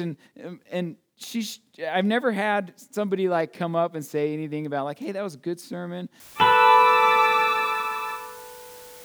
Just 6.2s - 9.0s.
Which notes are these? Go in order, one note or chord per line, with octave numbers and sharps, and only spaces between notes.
A4 B4 A5 D6 E6